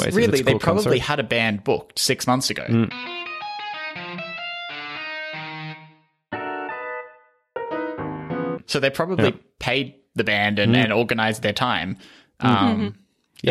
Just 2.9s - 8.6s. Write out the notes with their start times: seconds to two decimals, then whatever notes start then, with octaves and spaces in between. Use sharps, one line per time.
2.91 B3
3.07 F4
3.27 D#5
3.42 G#5
3.60 G#4
3.74 D#4
3.96 F3
4.19 E5
4.38 F5
4.70 D3
4.97 D#4
5.34 D#3
6.33 D4 F#4 A4 A#4 E5
6.69 B4 D#5 A5
7.56 A#4
7.71 D#4 E4 B4
7.98 G#1 D#2
8.30 C#3 E3 F3 B3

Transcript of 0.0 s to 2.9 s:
Because really, they cool probably concert. had a band booked six months ago, Hmm.